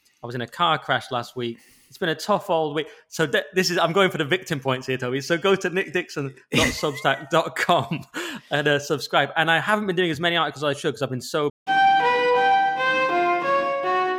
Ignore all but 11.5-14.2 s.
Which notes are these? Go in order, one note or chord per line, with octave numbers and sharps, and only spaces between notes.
G5
B4
G5
C5
F4
C#5
F#4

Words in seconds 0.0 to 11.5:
I was in a car crash last week. It's been a tough old week. So th- this is I'm going for the victim points here, Toby. So go to nickdixon.substack.com and uh, subscribe. And I haven't been doing as many articles as I should because I've been so